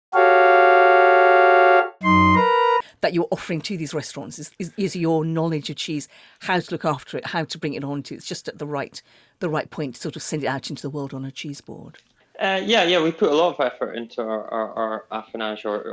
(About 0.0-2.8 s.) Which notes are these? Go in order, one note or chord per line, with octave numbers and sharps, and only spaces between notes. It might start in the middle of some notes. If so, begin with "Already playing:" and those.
F#4 G4 A4 C#5 F5
F#2 D#4 C6
A#4 B4 A#5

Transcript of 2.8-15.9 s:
that you're offering to these restaurants? Is, is, is your knowledge of cheese how to look after it, how to bring it on to it's just at the right the right point to sort of send it out into the world on a cheese board? Uh, yeah, yeah, we put a lot of effort into our, our, our affinage or,